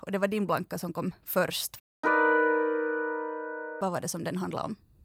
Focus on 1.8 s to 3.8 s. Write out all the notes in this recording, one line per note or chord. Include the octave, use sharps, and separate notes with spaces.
D#4 A#4 B4 D5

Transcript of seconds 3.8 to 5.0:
Vad var det som den handlade om?